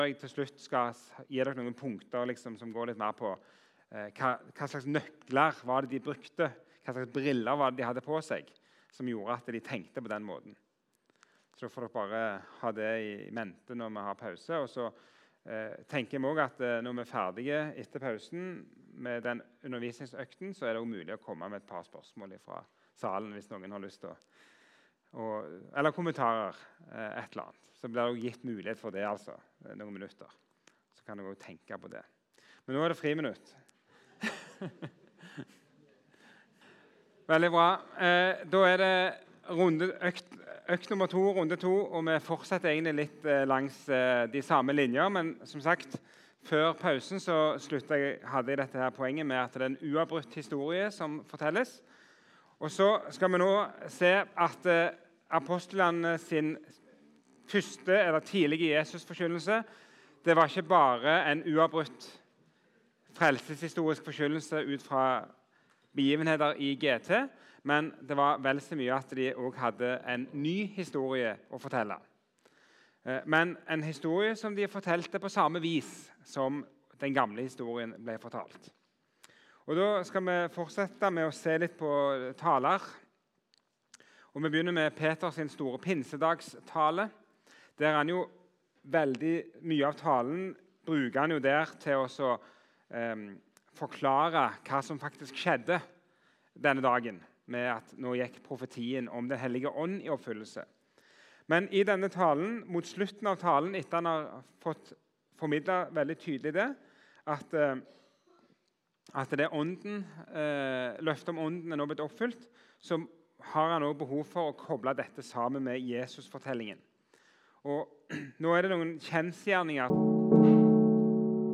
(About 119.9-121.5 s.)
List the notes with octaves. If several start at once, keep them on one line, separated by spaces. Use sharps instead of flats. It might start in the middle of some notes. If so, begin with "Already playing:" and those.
Already playing: D#3 F#3 A3
D#3 F#3 A3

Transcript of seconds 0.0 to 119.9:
jeg til slutt skal gi dere noen punkter liksom, som går litt mer på eh, hva, hva, slags nøkler var det de brukte, hva slags briller var det de hadde på seg, som gjorde at de tenkte på den måten. Så da får dere bare ha det i mente når vi har pause. Og så eh, tenker vi også at eh, når vi er ferdige etter pausen med den undervisningsøkten, så er det òg mulig å komme med et par spørsmål fra salen hvis noen har lyst til å og, Eller kommentarer. Eh, et eller annet. Så blir det òg gitt mulighet for det altså, noen minutter. Så kan dere òg tenke på det. Men nå er det friminutt. Veldig bra. Eh, da er det runde, økt, økt, nummer to, runde to, og vi fortsetter egentlig litt eh, langs eh, de samme linjer. Men som sagt, før pausen så jeg, hadde jeg dette her poenget med at det er en uavbrutt historie som fortelles. Og så skal vi nå se at eh, apostlene sin første eller tidlige Jesusforkynnelse det var ikke bare en uavbrutt frelseshistorisk forkynnelse ut fra begivenheter i GT, men det var vel så mye at de òg hadde en ny historie å fortelle. Eh, men en historie som de fortalte på samme vis som den gamle historien ble fortalt. Og Da skal vi fortsette med å se litt på taler. Og Vi begynner med Peters store pinsedagstale. Der han jo veldig mye av talen bruker han jo der til å eh, forklare hva som faktisk skjedde denne dagen med at nå gikk profetien om Den hellige ånd i oppfyllelse. Men i denne talen, mot slutten av talen, etter han har fått formidla veldig tydelig det, at, eh, at det ånden, eh, løftet om ånden er nå blitt oppfylt, så har han også behov for å koble dette sammen med Jesusfortellingen. Og Nå er det noen kjensgjerninger